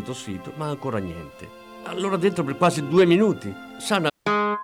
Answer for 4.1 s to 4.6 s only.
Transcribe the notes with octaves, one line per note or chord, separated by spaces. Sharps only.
G#3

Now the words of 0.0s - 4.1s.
tossito, ma ancora niente. Allora dentro per quasi due minuti. Sanna